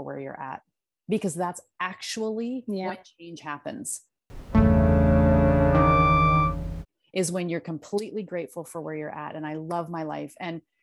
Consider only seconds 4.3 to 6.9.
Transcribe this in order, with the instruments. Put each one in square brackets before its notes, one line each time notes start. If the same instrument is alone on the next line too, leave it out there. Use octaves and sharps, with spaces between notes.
[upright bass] G1 E2 [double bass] C#3 D4 [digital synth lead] A3
[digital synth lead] D#3 [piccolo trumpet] D6